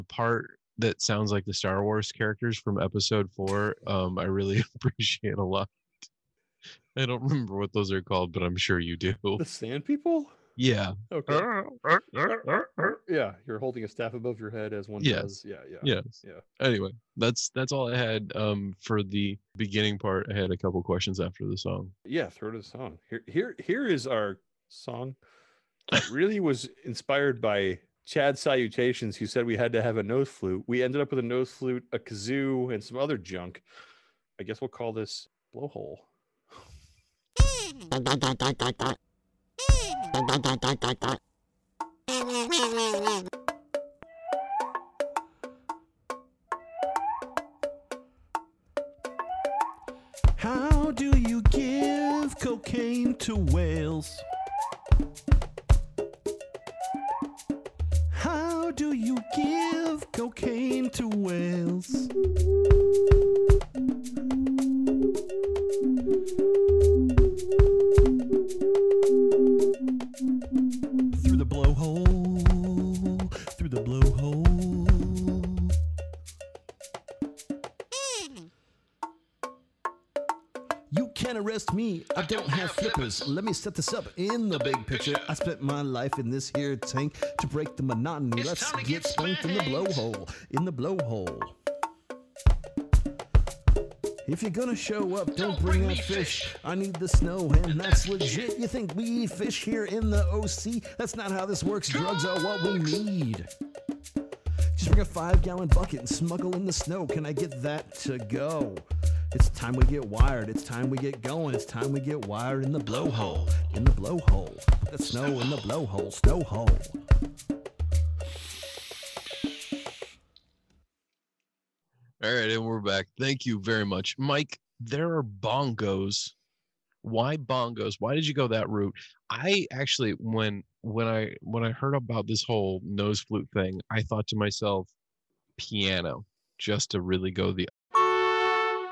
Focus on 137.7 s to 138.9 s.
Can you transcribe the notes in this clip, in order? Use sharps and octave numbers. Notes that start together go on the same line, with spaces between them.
F#4 A4 C#6